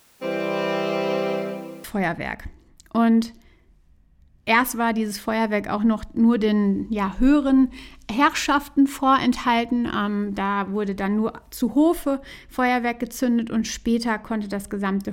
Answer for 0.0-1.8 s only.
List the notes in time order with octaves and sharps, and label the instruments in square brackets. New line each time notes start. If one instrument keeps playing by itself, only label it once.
[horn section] E3 G3 C4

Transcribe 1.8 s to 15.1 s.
Feuerwerk. Und erst war dieses Feuerwerk auch noch nur den ja, höheren Herrschaften vorenthalten. Ähm, da wurde dann nur zu Hofe Feuerwerk gezündet und später konnte das gesamte